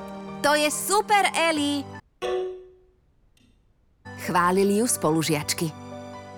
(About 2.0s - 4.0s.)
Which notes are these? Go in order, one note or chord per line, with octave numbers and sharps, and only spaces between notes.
F#4 B4 C#5 D5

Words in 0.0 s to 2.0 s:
To je super, Eli!